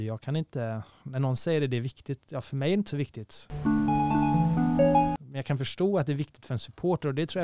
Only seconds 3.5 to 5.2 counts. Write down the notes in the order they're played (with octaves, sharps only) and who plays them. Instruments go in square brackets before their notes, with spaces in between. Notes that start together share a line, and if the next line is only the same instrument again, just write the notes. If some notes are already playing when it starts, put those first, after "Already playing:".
Already playing: [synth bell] D3
A3 D4
D3 G#5
G#5
A3 D4 A5
G#5
E3
B3 D4
E3 C#5
G#5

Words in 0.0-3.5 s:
Jag kan inte, när någon säger det, det är viktigt. Ja, för mig är det inte så viktigt.